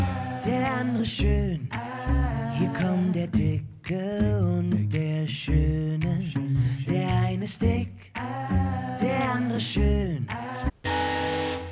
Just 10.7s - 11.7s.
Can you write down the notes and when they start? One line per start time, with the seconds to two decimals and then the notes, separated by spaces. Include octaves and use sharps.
10.85 F2 D#3 B4 F#5 G#5 A#5 A#6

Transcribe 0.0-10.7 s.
der andere schön. Hier kommt der Dicke und der Schöne. Der eine ist dick, der andere schön.